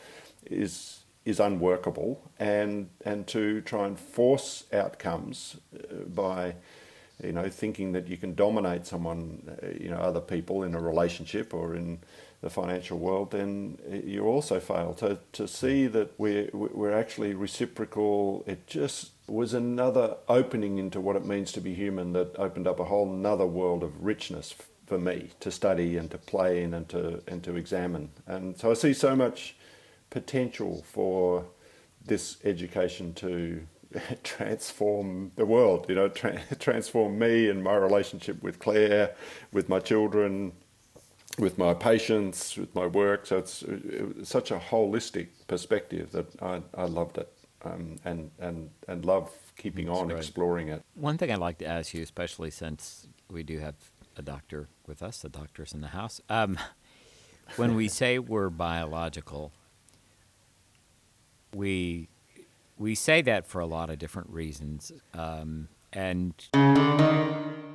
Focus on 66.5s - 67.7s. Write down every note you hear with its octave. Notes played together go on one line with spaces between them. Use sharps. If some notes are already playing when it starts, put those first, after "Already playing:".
C#3
D3
D#3